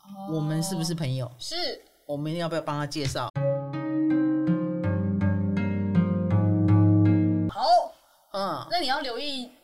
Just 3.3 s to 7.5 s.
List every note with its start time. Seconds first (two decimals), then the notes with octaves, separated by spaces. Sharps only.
3.35 C#3
3.73 D#4
4.10 C4
4.47 F3
4.83 G2
5.21 G2
5.57 A#3
5.95 F3
6.30 G#2
6.68 G#2
7.05 A#3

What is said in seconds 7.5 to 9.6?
好，嗯，那你要留意。